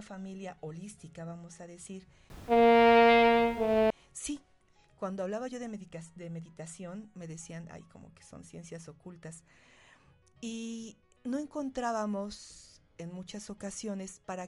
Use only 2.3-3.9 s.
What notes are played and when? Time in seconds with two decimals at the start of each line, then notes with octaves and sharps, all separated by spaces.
2.51 A#3
3.60 A3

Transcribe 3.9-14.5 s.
sí, cuando hablaba yo de, de meditación, me decían, ay, como que son ciencias ocultas. Y no encontrábamos en muchas ocasiones para